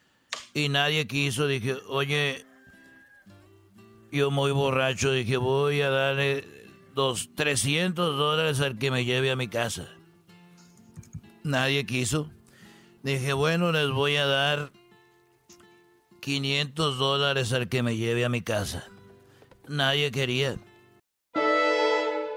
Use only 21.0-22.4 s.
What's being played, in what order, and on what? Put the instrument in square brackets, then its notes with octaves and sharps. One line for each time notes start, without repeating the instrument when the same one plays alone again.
[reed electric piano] D#4 D5 [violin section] A4 B4 [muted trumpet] E5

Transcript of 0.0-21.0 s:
Y nadie quiso, dije, oye, yo muy borracho, dije, voy a darle dos, 300 dólares al que me lleve a mi casa. Nadie quiso. Dije, bueno, les voy a dar 500 dólares al que me lleve a mi casa. Nadie quería.